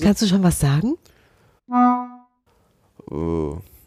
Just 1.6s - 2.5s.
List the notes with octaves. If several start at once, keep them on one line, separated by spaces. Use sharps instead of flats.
B3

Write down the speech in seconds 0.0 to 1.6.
Kannst du schon was sagen?